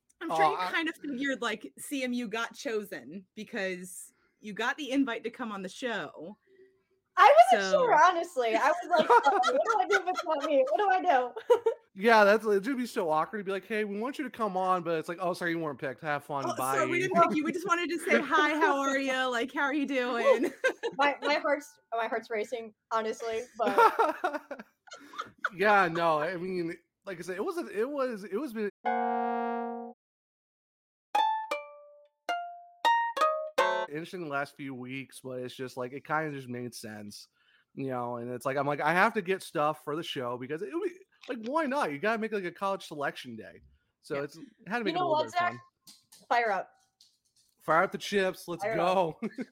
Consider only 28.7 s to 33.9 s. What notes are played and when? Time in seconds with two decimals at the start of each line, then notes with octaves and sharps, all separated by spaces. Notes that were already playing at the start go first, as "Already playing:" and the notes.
28.85 A#3 C5 F#5 G#5
31.15 G#5 A5
31.51 D5
32.29 F5
32.85 A#5
33.17 C#5 D#5
33.58 F#3 A3 C5 C#5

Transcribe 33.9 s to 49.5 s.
interesting the last few weeks, but it's just like it kind of just made sense, you know. And it's like I'm like I have to get stuff for the show because it would be like why not? You gotta make like a college selection day, so Yeah. it's it had to make You it a know little what, bit of fun. fire up. Fire up the chips, let's Fire go.